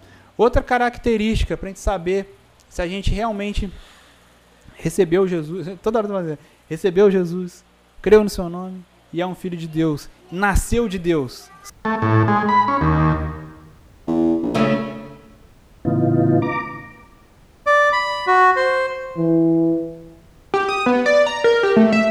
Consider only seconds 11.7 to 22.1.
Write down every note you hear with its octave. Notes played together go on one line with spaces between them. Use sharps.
A3
A2
G#3
B5
C#4
D#2
E2
A#1
C#3 A3 C#4
A2 C#3 E3 B3 D#4 F4
A#5 D6
D5
B5
F#4
C5
E3
G4
D#6
B3
D5
A#5
A#4
G4
A3
E5